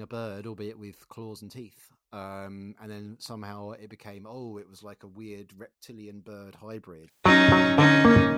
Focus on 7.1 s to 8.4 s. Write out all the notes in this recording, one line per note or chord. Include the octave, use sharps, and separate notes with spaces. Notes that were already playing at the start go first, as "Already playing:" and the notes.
F#3 C#4 D#4
F#3
D3 C#4 D#4
A#3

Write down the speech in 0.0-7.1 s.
a bird, albeit with claws and teeth. Um, and then somehow it became, oh, it was like a weird reptilian bird hybrid,